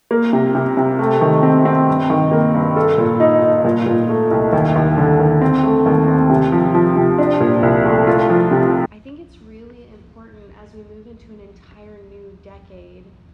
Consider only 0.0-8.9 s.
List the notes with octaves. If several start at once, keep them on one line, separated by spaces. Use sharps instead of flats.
A#3
C3
C3
C3
A3
D#3
C4
C4
G2
D#3
A#3
G2
A4
A#2
D#4
D#4
A#2
A#2
A3
C2
D#2
D#2
D3
D#2
C4
A3
D#2
C4
C3
F3
F3
C3
D4
A#2
C2
A3
F4
F3
C3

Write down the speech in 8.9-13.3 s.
I think it's really important as we move into an entire new decade